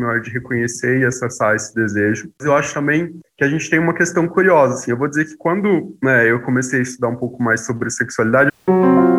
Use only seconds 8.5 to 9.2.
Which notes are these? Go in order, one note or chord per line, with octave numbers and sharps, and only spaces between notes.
F#3
C4
F4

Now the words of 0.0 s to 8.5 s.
maior de reconhecer e acessar esse desejo. Eu acho também que a gente tem uma questão curiosa, assim, eu vou dizer que quando né, eu comecei a estudar um pouco mais sobre sexualidade,